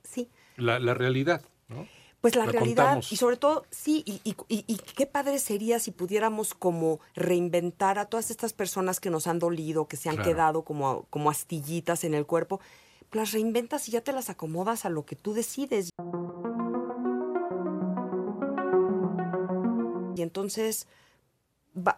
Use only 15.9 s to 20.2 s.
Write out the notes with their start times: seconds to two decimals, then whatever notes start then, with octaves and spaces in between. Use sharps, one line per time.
15.99 F3
16.13 F3
16.29 F3
16.44 A#3
16.59 F4
16.74 B3
16.90 B3
17.05 F#4
17.21 D#4
17.35 F4
17.51 F#3
17.66 D#4
17.81 F#3
17.97 B3
18.12 F#3
18.27 G#3
18.42 C#4
18.58 F#4
18.73 F#3
18.89 G#3
19.03 F3
19.19 F#4
19.33 F#3
19.49 F#3
19.64 A#3
19.79 F4
19.95 F#3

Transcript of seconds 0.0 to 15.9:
Sí. La, la realidad, ¿no? Pues la, La realidad, contamos. y sobre todo, sí, y, y- y- y qué padre sería si pudiéramos como reinventar a todas estas personas que nos han dolido, que se han Claro. quedado como, como astillitas en el cuerpo, las reinventas y ya te las acomodas a lo que tú decides